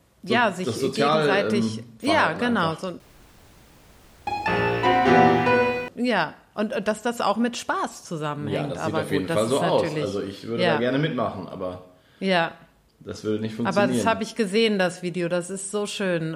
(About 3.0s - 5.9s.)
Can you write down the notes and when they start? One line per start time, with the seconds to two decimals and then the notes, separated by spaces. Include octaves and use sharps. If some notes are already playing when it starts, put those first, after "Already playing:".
4.27 G#5
4.46 A#1 A5
4.83 C4 F#4 B5
5.04 A#2 E3 B3 G4 F5
5.46 B4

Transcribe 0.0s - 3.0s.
ja das sich Sozial- gegenseitig ähm, ja genau einfach.